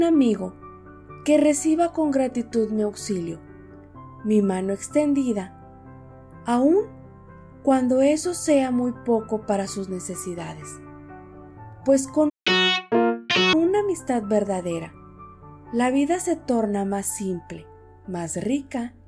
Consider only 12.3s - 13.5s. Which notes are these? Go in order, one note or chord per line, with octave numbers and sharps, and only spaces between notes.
F#3 F#4
A#3 F4
F4
F#3 F#4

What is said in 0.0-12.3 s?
amigo que reciba con gratitud mi auxilio, mi mano extendida, aun cuando eso sea muy poco para sus necesidades. Pues con